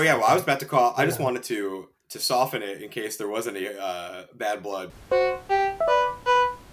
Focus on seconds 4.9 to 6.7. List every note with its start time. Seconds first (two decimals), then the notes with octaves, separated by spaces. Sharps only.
5.11 F#4 C5
5.50 G4
5.80 E5
5.88 B4 D5
6.26 B4